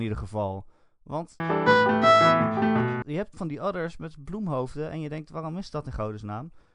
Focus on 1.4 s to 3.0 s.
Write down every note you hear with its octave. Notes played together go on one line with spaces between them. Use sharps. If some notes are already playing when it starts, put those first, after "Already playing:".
Already playing: E3
G3 D4 A4
A2 B4
A3 G4
A2 E5
E3 B3
A2
G4
A3
B2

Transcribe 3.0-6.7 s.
je hebt van die others met bloemhoofden. En je denkt, waarom is dat in godesnaam?